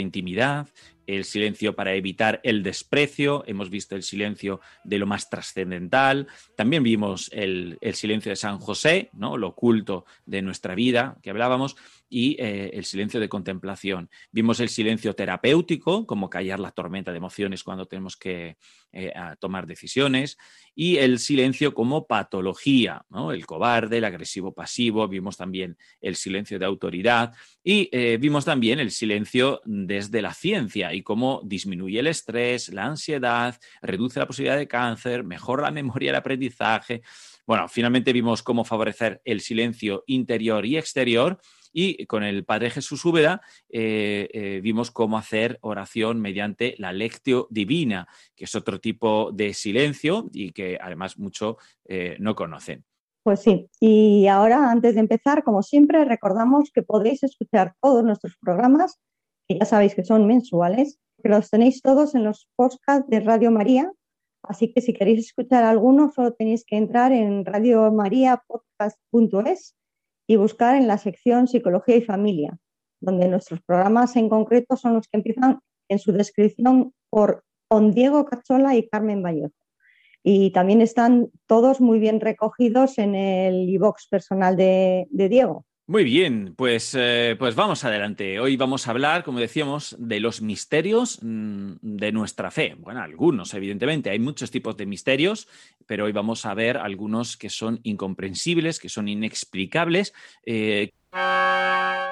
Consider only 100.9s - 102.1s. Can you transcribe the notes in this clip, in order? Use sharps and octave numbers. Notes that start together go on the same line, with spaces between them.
F#3 C#5 G5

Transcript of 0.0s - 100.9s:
intimidad, el silencio para evitar el desprecio, hemos visto el silencio de lo más trascendental, también vimos el, el, silencio de San José, ¿no? lo oculto de nuestra vida que hablábamos, y eh, el silencio de contemplación. Vimos el silencio terapéutico, como callar la tormenta de emociones cuando tenemos que eh, tomar decisiones, y el silencio como patología, el cobarde, el agresivo pasivo, vimos también el silencio de autoridad y eh, vimos también el silencio desde la ciencia y cómo disminuye el estrés, la ansiedad, reduce la posibilidad de cáncer, mejora la memoria y el aprendizaje. Bueno, finalmente vimos cómo favorecer el silencio interior y exterior y con el Padre Jesús Úbeda eh, eh, vimos cómo hacer oración mediante la lectio divina, que es otro tipo de silencio y que además mucho eh, no conocen. Pues sí, y ahora antes de empezar, como siempre, recordamos que podéis escuchar todos nuestros programas, que ya sabéis que son mensuales, que los tenéis todos en los podcasts de Radio María, así que si queréis escuchar alguno, solo tenéis que entrar en radiomariapodcast.es y buscar en la sección Psicología y Familia, donde nuestros programas en concreto son los que empiezan en su descripción por con Diego Cachola y Carmen Vallejo. Y también están todos muy bien recogidos en el iBox personal de Diego. Muy bien, pues, eh, pues vamos adelante. Hoy vamos a hablar, como decíamos, de los misterios mm, de nuestra fe. Bueno, algunos, evidentemente, hay muchos tipos de misterios, pero hoy vamos a ver algunos que son incomprensibles, que son inexplicables, eh,